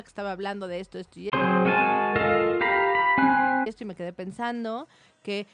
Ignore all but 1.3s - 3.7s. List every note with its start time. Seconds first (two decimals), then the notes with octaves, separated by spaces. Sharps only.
1.33 F#3 C4 G#4 C5 C6
1.65 G#3 F#4 A#4 G#5 A5
2.16 F4 A4 A#4 D#5 F5
2.61 G4 F5 A#5 B5
2.95 B5
3.18 C4 G#5 F#6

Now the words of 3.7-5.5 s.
esto, y me quedé pensando que